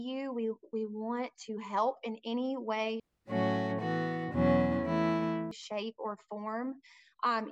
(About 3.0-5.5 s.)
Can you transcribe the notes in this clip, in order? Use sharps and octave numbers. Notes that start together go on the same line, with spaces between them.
A2 F#3 A3 C#4 F#4
E3 B3 F#4
E2 B2 F#3 C#4
E3 A3 E4